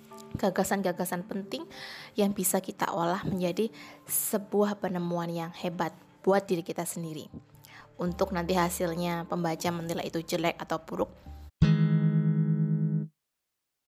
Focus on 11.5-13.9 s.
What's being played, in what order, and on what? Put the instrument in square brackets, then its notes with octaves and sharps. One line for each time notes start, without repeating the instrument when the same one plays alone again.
[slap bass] D#3 E3 G#3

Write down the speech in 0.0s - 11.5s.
gagasan-gagasan penting yang bisa kita olah menjadi sebuah penemuan yang hebat buat diri kita sendiri. Untuk nanti hasilnya pembaca menilai itu jelek atau buruk